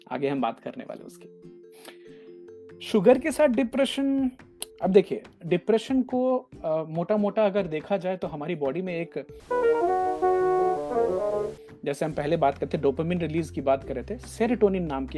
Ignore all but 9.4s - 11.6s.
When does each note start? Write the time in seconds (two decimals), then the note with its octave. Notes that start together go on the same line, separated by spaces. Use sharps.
9.50 D#2 B4
9.62 A#4
9.68 D#3
9.74 A#4
9.81 F4
9.86 F#2 F#4
10.04 D#3
10.22 F#2 F#4
10.40 D#3
10.59 F2
10.77 D3
10.90 B3
10.95 F2 A#3
11.07 F#3
11.13 D3
11.19 G#3
11.30 D2 G#3